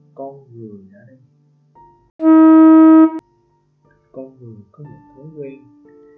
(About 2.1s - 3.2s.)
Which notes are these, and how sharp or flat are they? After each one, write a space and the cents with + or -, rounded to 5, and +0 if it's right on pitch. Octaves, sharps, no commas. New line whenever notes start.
D#4 +40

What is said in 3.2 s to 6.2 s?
Con người có một thói quen